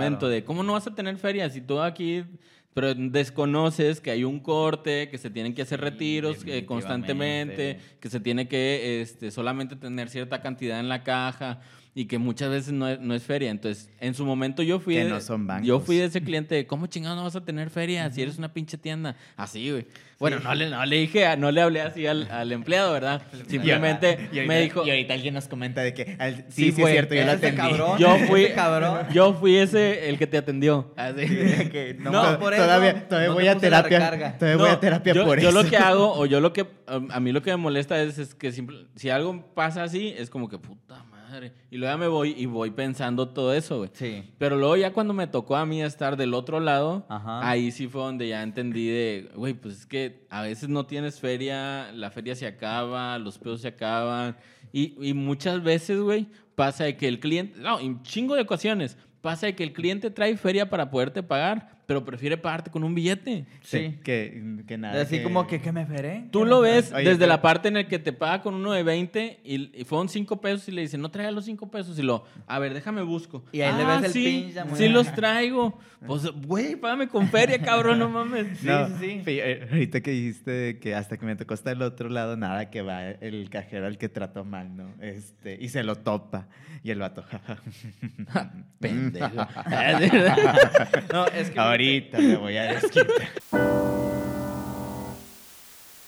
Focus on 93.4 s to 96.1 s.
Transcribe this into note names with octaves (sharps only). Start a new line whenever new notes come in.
E1 C2 D4 B4 F#6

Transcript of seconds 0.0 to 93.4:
momento, de cómo no vas a tener feria si tú aquí, pero desconoces que hay un corte, que se tienen que hacer Sí, retiros eh, constantemente, que se tiene que este, solamente tener cierta cantidad en la caja. Y que muchas veces no es, no es feria. Entonces, en su momento yo fui Que de, no son bancos. yo fui de ese cliente de, ¿cómo chingado no vas a tener feria si eres una pinche tienda? Así, güey. Bueno, no, le, no le dije, no le hablé así al, al empleado, ¿verdad? Simplemente Y ahorita- me dijo... Y ahorita alguien nos comenta de que al- Sí, sí, sí, güey, es cierto, yo lo atendí. cabrón. Yo fui, cabrón. yo fui ese el que te atendió. Así. Que No, nomás por eso todavía todavía no voy a terapia. Todavía voy a terapia yo, por yo eso. lo que hago, o yo lo que, a mí lo que me molesta es, es que simple- si algo pasa así, es como que puta madre. Y luego ya me voy y voy pensando todo eso, güey. Sí. Pero luego ya cuando me tocó a mí estar del otro lado, Ajá. ahí sí fue donde ya entendí de, güey, pues es que a veces no tienes feria, la feria se acaba, los pedos se acaban. Y, y muchas veces, güey, pasa de que el cliente, no, en chingo de ocasiones, pasa de que el cliente trae feria para poderte pagar, pero prefiere pagarte con un billete. Sí. Que, que nada. Así como que, ¿qué me veré? Tú lo ves Oye, desde pero- la parte en la que te paga con uno de 20 y, y fueron 5 pesos y le dice, no traiga los 5 pesos. Y lo, a ver, déjame busco. Y ahí le ves el sí, pinche amor. Sí los traigo. Pues, güey, págame con feria, cabrón, no mames. No, sí, sí. fi- eh, ahorita que dijiste que hasta que me tocó estar del otro lado, nada que va el cajero al que trató mal, ¿no? Este, y se lo topa. Y el vato. Pendejo. No, es que Ahorita me voy a desquitar.